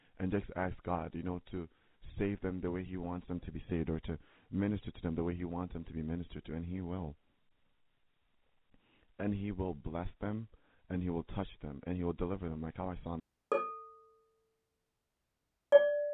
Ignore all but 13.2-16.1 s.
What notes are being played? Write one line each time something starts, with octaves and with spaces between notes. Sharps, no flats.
A4
D5